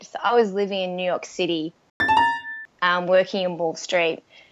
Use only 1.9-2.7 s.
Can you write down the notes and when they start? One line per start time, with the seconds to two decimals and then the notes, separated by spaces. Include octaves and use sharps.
2.00 A6
2.08 A5
2.17 A#5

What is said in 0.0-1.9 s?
So I was living in New York City,